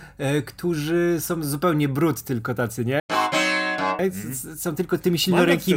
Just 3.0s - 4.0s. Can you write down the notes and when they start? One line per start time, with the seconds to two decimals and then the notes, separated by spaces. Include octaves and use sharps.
3.10 G#2 C4 F#4
3.32 F#3 C4 D#4
3.78 F#2